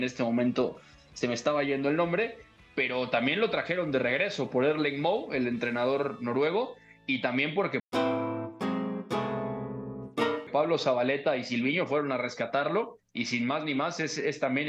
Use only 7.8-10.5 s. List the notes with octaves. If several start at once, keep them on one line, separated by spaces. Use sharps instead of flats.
A2 C4 E4 B4 C5 G5
F#3 G#3 C4
C2 B2 G#3 A3 G#4
D4 A4 A#4 D#5 A#5 B5